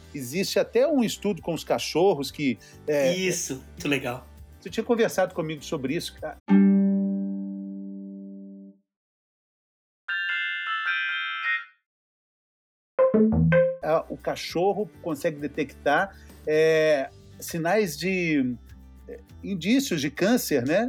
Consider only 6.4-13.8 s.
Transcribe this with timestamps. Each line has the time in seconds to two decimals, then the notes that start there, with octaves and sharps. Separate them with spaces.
6.48 G3 D4
10.08 F6 G6 A6 F7
10.29 F6 F#6 A6 C7 E7 F#7
10.66 E6 A6 E7
10.86 F6 G6 B6 D7 D#7
11.09 F6 G7
11.42 F#6 A#6 C7 D#7
12.99 C5
13.14 A3
13.32 E2
13.52 C5